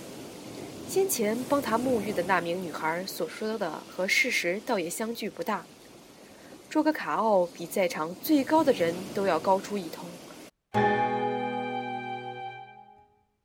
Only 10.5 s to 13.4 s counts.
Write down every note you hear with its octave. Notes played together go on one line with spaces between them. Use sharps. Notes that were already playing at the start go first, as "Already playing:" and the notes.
B2 G#3 G5 G#5 A6